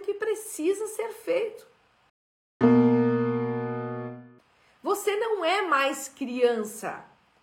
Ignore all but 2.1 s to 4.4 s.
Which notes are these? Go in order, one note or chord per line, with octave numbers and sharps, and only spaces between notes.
B2 A#3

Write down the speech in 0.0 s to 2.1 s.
que precisa ser feito.